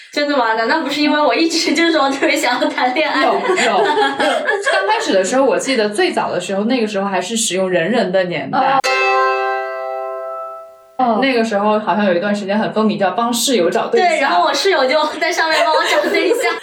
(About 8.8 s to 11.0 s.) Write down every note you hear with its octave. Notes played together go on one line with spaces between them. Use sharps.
G4 C5 E5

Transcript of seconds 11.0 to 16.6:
那个时候好像有一段时间很风靡，叫帮室友找对象。对，然后我室友就在上面帮我找对象。